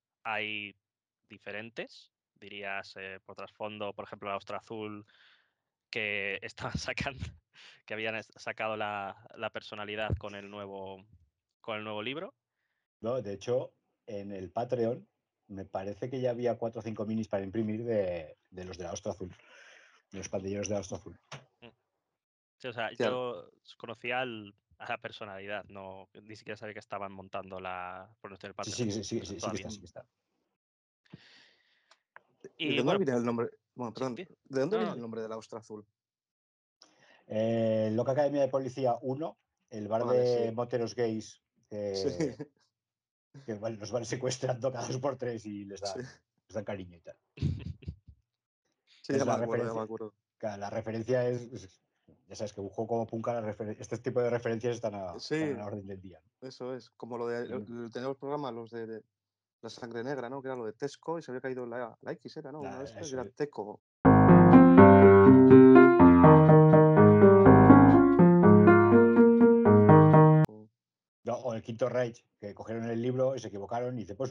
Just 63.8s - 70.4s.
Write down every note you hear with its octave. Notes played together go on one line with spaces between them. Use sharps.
G#1
F3
C4
G2
G3
C3
C3
F4
F2
D#3
D#3
D#3
G#2
G3
G#1
C#4
F4
F3
G#2
F4
A#3
A#3
A#3
G#2
D#3
D#3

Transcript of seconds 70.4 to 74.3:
o- No, o el quinto Reich, que cogieron el libro y se equivocaron y dice, pues